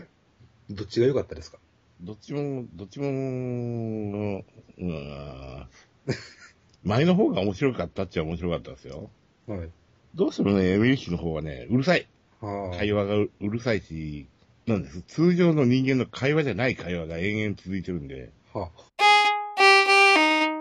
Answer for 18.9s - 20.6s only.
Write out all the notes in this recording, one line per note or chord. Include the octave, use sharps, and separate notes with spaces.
G#4
G4
G4
D#4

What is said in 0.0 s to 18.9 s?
どっちが良かったですか？どっちも、どっちも、うーん、前の方が面白かったっちゃ面白かったですよ。はい。どうしてもね、エミリッシュの方はね、うるさい。はあ。会話がううるさいし、なんです。通常の人間の会話じゃない会話が延々続いてるんで、は